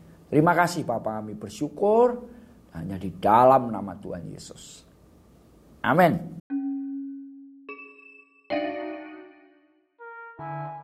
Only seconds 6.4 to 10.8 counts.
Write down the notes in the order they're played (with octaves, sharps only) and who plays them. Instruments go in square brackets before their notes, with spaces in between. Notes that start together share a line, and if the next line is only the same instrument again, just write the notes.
[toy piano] C#4
[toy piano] G#4 [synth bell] E7
[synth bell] D4 D#4 F#4 [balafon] D5 E5 F5 [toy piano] G5
[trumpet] A#4
[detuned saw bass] D3 [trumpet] E4 [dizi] G#5